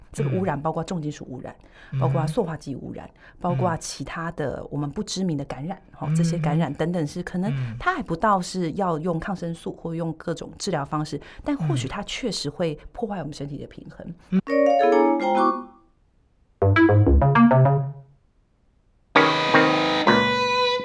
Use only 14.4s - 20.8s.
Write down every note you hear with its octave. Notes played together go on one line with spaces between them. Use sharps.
C#4 A#4 C#5 D5
C#5 F5
B3 E4 G#4 A4
D4 E4 C#5 G#5 A#5
G#3 F4 C5 G5 A#5
B3 E4 F#4 C#6 D6
G2
E4
G#2
C#2
C#3
A#3
C3
C#3
D#3 C#4 D#4 G4 B4
D#3 C4
C#2 A#2 B4